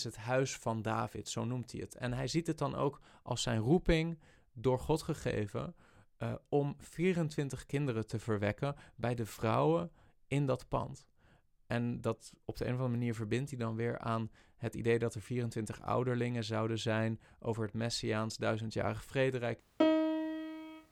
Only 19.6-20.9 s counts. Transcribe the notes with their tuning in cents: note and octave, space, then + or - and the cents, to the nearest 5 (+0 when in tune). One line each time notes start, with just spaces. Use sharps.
D#4 +25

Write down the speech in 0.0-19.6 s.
het huis van David, zo noemt hij het. En hij ziet het dan ook als zijn roeping door God gegeven uh, om 24 kinderen te verwekken bij de vrouwen in dat pand. En dat op de een of andere manier verbindt hij dan weer aan het idee dat er 24 ouderlingen zouden zijn over het Messiaans duizendjarig vrederijk